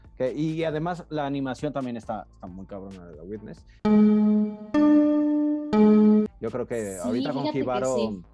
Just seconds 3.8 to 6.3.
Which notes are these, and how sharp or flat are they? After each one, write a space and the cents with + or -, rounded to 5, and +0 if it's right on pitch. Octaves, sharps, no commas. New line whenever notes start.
G#3 +30
D4 +25
G#3 +40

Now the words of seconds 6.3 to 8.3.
Yo creo que Sí, ahorita con Kibaro... sí.